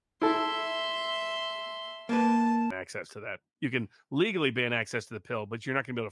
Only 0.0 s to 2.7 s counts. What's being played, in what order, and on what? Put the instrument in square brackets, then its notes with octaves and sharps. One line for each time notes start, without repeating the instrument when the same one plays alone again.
[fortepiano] E4 A4 [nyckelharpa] E5 C6
[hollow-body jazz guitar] A#3 B4 [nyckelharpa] A5